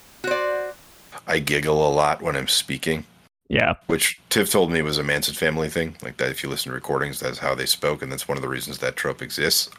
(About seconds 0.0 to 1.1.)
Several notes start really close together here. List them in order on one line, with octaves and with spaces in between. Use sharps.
F#4 C5 D5